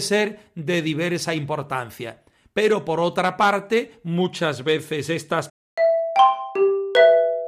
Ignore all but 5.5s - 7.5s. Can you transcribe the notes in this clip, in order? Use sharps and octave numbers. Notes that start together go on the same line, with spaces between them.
E5
G5 C6
G4
B4 E5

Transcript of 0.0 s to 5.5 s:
ser de diversa importancia. Pero por otra parte, muchas veces estas